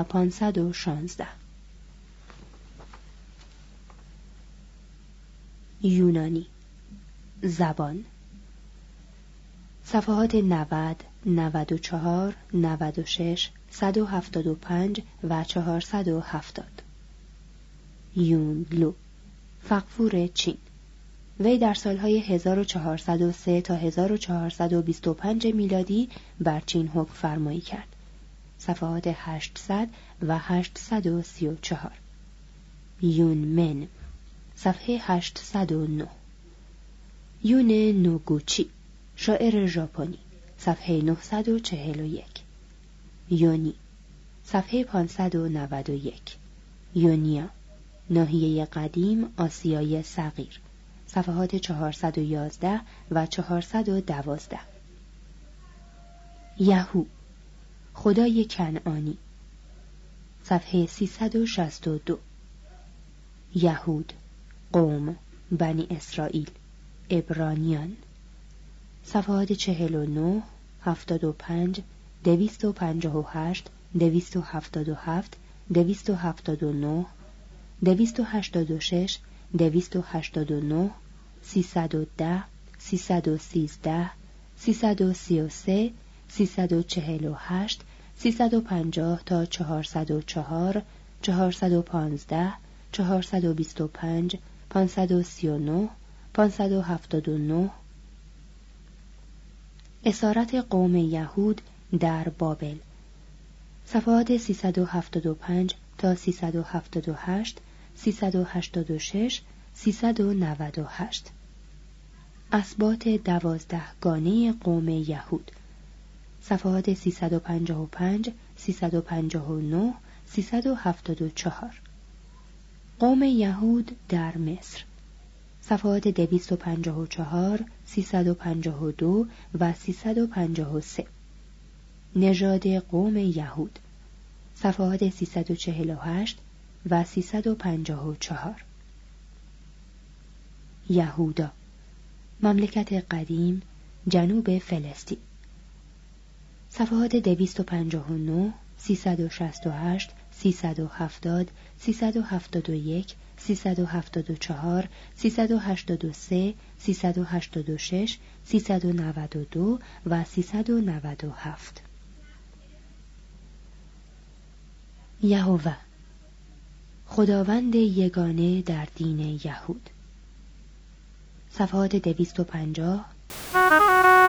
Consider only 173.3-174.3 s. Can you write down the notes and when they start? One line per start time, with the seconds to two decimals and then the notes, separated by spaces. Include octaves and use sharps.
173.54 F#4
173.70 D#4
173.79 G#4
173.88 F#4
174.04 F#4